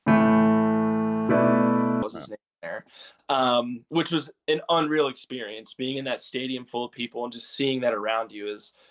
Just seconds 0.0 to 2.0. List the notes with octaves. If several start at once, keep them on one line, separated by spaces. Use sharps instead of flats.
A2 E3 A3
B2 A3 E4 B4 D5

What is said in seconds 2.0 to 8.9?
was his name there, um, which was an unreal experience. Being in that stadium full of people and just seeing that around you is